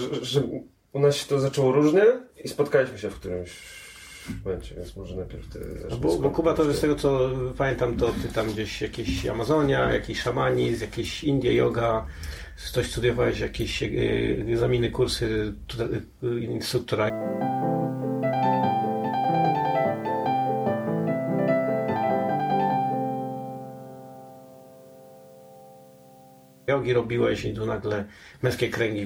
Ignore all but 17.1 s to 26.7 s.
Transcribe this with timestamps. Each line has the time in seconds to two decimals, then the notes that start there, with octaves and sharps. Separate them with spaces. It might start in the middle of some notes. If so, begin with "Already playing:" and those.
Already playing: A2 E5
17.21 G3 C4
17.41 C3 G5
17.62 E3 A3 C4
17.82 C3
18.02 A3 C4
18.23 C3 E5
18.33 G5
18.43 G3 C4 A5
18.53 A5
18.63 A2 G5
18.84 A3 C4
19.04 C3 A5
19.13 G5
19.24 E3 C4 G5
19.34 G5
19.44 D3 G5
19.55 A5
19.65 C4 G5
19.75 E5
19.85 A2 D5
20.05 A3 C4 A5
20.26 C3 G5
20.46 A3 C4
20.66 A2 D5
20.87 E3 A3
21.07 C3 E5
21.28 E3 G3 C4
21.38 D5
21.48 C3 E5
21.68 A3 C4
21.88 A2 A5
21.96 G5
22.03 E5
22.09 G3 C4 G5
22.29 D3 G5
22.40 G5
22.50 G3 C4 G5
22.60 A5
22.70 C3 G5
22.90 A3 C4